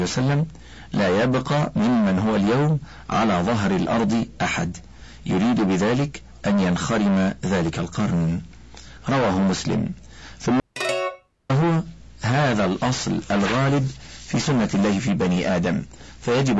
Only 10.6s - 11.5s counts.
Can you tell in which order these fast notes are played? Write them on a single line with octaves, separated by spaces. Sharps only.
B4 F#4 E5 C#5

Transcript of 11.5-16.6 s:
هو هذا الأصل الغالب في سنة الله في بني آدم. فيجب